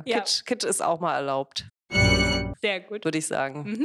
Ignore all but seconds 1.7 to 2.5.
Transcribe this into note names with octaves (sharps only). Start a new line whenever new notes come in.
A#1 F#2 G3 F#6 C#7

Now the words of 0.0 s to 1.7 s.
Ja. Kitsch, Kitsch ist auch mal erlaubt.